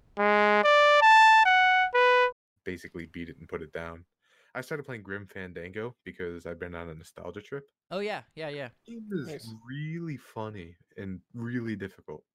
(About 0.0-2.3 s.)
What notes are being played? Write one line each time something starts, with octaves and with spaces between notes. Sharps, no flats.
G#3
D5
A5
F#5
B4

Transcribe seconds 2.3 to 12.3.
Basically beat it and put it down. I started playing Grim Fandango because I've been on a nostalgia trip. Oh yeah, yeah, yeah. It was Nice. really funny and really difficult.